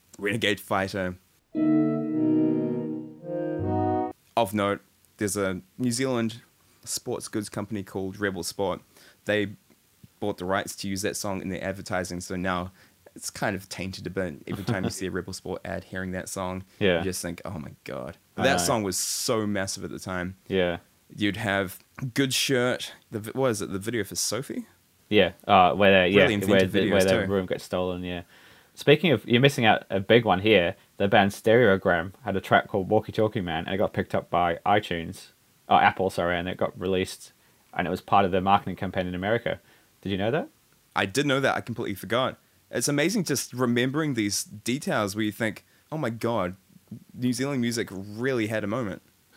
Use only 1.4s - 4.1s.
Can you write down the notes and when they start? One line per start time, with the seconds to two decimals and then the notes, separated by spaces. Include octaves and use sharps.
1.55 D3 A#3 D#4 E5
2.06 B2 D#3
3.18 D#3 F3
3.59 G2 B3 D#4 F#4